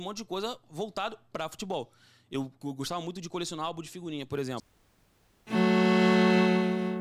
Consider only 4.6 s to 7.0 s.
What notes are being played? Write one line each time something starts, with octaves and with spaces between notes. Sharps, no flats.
F#3 A3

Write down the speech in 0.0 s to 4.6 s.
monte de coisa voltado pra futebol. Eu gostava muito de colecionar álbum de figurinha, por exemplo.